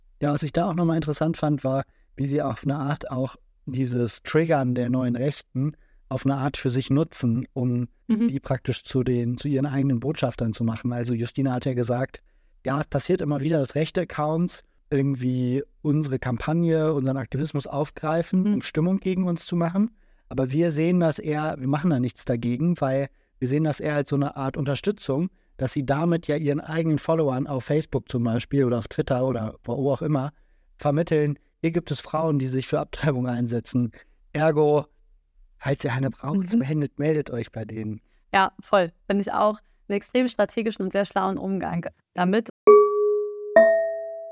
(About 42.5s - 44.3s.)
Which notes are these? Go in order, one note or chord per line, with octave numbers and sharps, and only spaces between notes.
G#4
E5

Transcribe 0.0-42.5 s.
Ja, was ich da auch nochmal interessant fand, war, wie sie auf eine Art auch dieses Triggern der neuen Rechten auf eine Art für sich nutzen, um mhm. die praktisch zu den, zu ihren eigenen Botschaftern zu machen. Also Justina hat ja gesagt, ja, es passiert immer wieder, dass rechte Accounts irgendwie unsere Kampagne, unseren Aktivismus aufgreifen, mhm. um Stimmung gegen uns zu machen. Aber wir sehen das eher, wir machen da nichts dagegen, weil wir sehen das eher als so eine Art Unterstützung, dass sie damit ja ihren eigenen Followern auf Facebook zum Beispiel oder auf Twitter oder wo auch immer vermitteln, hier gibt es Frauen, die sich für Abtreibung einsetzen. Ergo, falls ihr eine braucht, mhm. meldet, meldet euch bei denen. Ja, voll. Finde ich auch einen extrem strategischen und sehr schlauen Umgang damit.